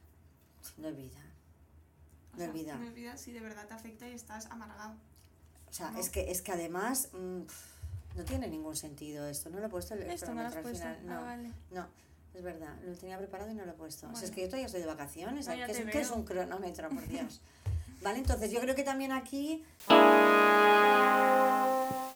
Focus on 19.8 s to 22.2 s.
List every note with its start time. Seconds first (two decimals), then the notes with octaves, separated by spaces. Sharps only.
19.90 G#3 A#3 D4 E4 G#4
20.84 C4 C5